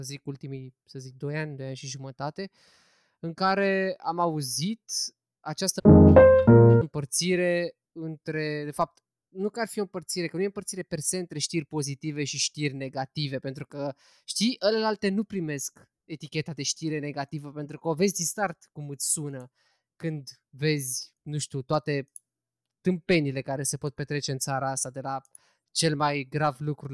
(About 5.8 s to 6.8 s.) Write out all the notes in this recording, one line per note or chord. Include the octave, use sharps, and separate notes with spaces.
F2 D#3 G#3
C5
A#2 G#3 A#4